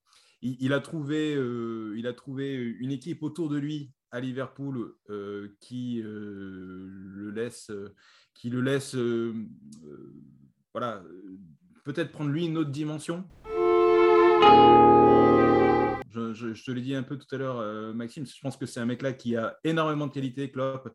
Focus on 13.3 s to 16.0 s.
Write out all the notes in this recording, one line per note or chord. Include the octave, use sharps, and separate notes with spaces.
F4 A4
D#1 G#4
C4 G4